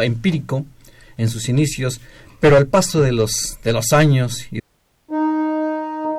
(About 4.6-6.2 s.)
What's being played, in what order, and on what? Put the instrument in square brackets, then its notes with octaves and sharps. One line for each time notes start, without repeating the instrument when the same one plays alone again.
[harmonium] D#4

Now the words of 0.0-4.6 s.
empírico, en sus inicios, pero al paso de los, de los años y